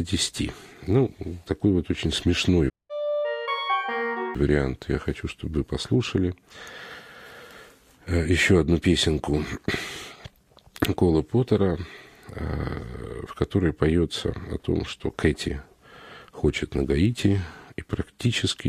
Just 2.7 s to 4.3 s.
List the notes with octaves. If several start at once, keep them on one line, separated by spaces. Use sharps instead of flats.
D5
A#4
C#6
G5
A#3
F#4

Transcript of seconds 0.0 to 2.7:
10. Ну, такой вот очень смешной